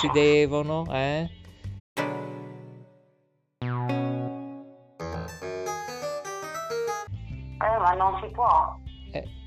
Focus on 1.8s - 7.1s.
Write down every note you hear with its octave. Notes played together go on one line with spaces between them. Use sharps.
B2 D3 F#3 G#3 B4 D5
B2
C#4
E2
A1
A5
F#2
G#4
B3
D4
G4
D#4
E5
A#3
G#4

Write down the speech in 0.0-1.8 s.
si devono, eh?